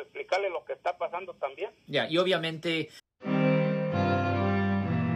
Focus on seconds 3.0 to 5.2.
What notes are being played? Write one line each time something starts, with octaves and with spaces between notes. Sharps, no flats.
D#3 G3 C4
G2 C3 F4
G3
A#2 E3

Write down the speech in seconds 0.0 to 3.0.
explicarle lo que está pasando también. Ya, y obviamente